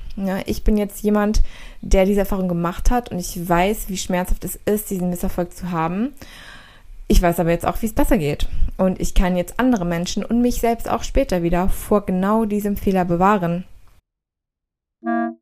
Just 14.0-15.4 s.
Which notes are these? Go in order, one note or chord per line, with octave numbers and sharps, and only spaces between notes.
A#3 E4